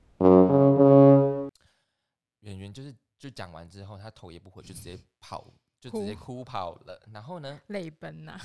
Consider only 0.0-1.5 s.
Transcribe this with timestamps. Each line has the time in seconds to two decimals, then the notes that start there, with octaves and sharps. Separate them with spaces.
0.21 F#2
0.49 C#3
0.78 C#3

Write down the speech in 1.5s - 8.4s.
圆圆就是就讲完之后，他头也不回就直接跑，就直接哭跑了。然后呢，泪奔呐。